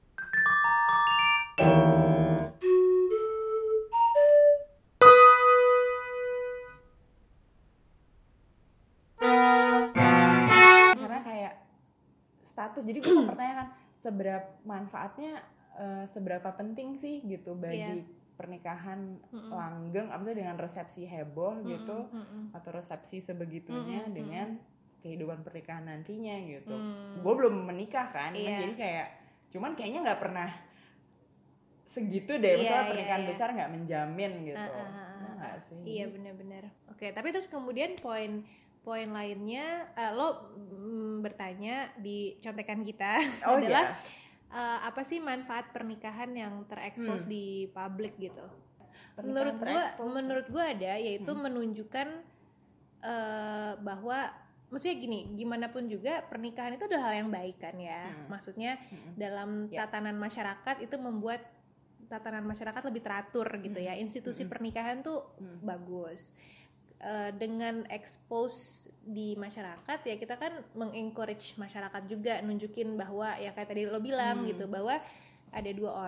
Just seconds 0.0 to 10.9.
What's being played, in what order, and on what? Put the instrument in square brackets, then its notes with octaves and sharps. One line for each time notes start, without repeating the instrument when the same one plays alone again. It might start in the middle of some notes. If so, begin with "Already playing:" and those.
[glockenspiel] G6
A6
D6
A#5
D6
F7
D7
[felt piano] E1 D#2 E4 C#5 G5 E7
[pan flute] F#4
A4
A#5
D5
[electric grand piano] B4 D#6
[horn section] B3 A#4
[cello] B2 [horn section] F3
[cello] F#4 [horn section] A4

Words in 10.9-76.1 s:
karena kayak status. Jadi gue mempertanyakan seberapa manfaatnya eh, seberapa penting sih gitu bagi Iya. pernikahan langgeng? Apa sih dengan resepsi heboh gitu? atau resepsi sebegitunya dengan kehidupan pernikahan nantinya gitu. Gue belum menikah kan Iya. jadi kayak cuman kayaknya nggak pernah segitu deh. Iya, misalnya iya, pernikahan iya. besar nggak menjamin gitu. Ah, Ya nggak sih Iya benar-benar. Oke, tapi terus kemudian poin poin lainnya eh, lo mm, bertanya di contekan kita Oh, adalah iya. eh, apa sih manfaat pernikahan yang terekspos di publik gitu? Pernikahan menurut gua terekspos. menurut gua ada yaitu menunjukkan eh, bahwa maksudnya gini, gimana pun juga pernikahan itu adalah hal yang baik kan ya. Maksudnya dalam Ya. tatanan masyarakat itu membuat tatanan masyarakat lebih teratur gitu ya. Institusi pernikahan tuh bagus. Eh, dengan expose di masyarakat ya kita kan mengencourage masyarakat juga nunjukin bahwa ya kayak tadi lo bilang gitu bahwa ada dua